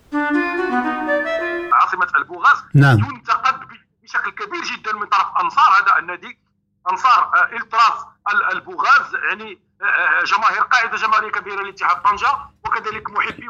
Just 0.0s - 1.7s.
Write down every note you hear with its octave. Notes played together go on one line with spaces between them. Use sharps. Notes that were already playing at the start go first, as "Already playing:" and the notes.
D4
F4
F#4
B3
D#4
D5
E5
F4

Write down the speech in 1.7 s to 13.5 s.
عاصمة البوغاز نعم. ينتقد بشكل كبير جدا من طرف أنصار هذا النادي أنصار آه، إلتراس ال- البوغاز يعني آه، آه، جماهير قاعدة جماهيريه كبيرة لاتحاد طنجة وكذلك محبي